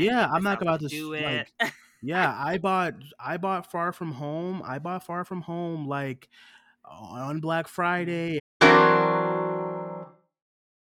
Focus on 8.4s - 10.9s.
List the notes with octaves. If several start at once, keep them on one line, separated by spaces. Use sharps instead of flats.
E3 F#3 C4 D4 F#4 A#4